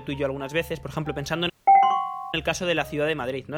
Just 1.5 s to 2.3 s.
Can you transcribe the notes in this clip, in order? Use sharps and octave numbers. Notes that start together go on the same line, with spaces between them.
G5
F#5
C6
C#6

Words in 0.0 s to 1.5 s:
tú y yo algunas veces, por ejemplo, pensando en